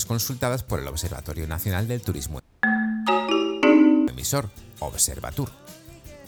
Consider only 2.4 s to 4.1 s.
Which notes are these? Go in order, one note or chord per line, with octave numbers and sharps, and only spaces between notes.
A3
F#4 C#5 G#5 A#5 D#6
E4 G4
C4 D4 D#4 F#4 G#4 D5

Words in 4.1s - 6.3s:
Emisor, Observatur.